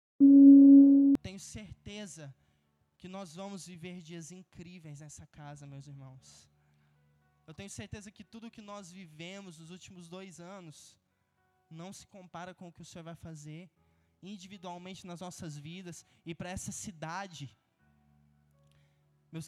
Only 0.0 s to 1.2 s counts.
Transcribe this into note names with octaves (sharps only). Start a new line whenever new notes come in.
C#4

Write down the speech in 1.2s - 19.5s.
tenho certeza que nós vamos viver dias incríveis nessa casa, meus irmãos. Eu tenho certeza que tudo que nós vivemos nos últimos dois anos não se compara com o que o Senhor vai fazer individualmente nas nossas vidas e para essa cidade. Meus